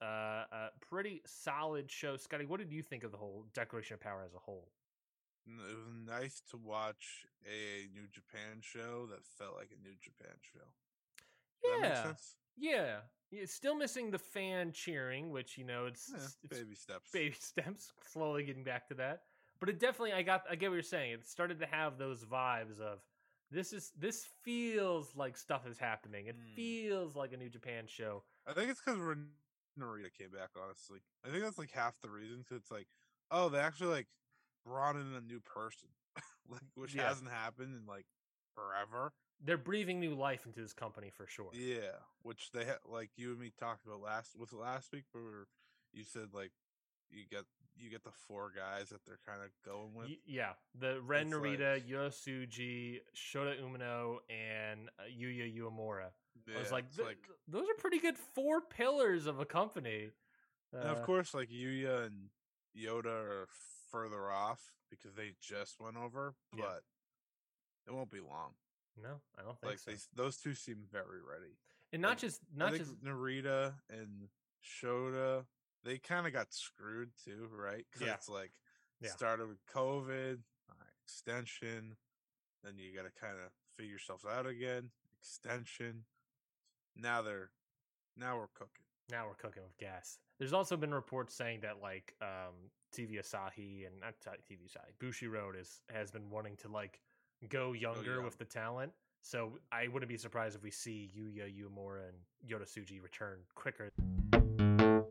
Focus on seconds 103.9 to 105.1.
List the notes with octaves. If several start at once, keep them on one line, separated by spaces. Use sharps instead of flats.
F#2
G#2
A#2
A2
G#2
A2